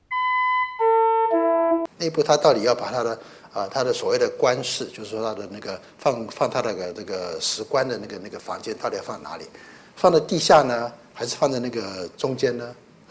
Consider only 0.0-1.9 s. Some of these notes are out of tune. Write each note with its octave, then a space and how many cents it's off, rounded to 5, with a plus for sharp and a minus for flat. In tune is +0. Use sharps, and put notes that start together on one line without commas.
B5 +35
A4 +40
E4 +15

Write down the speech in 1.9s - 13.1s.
内部它到底要把它的啊，它的所谓的官室，就是说它的那个放放它那个这个石棺的那个那个房间，到底要放哪里？放在地下呢，还是放在那个中间呢？